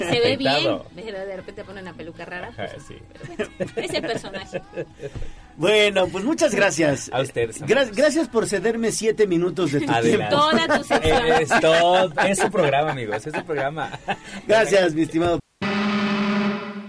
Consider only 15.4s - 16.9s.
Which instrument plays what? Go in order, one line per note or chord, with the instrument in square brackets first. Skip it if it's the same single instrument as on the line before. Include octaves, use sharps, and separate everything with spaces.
[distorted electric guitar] G3 G#3